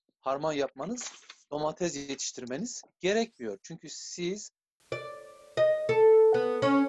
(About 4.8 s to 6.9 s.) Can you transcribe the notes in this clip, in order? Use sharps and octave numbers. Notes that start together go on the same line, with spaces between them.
D5
D#5
A4
B3
C#4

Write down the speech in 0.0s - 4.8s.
harman yapmanız, domates yetiştirmeniz gerekmiyor. Çünkü siz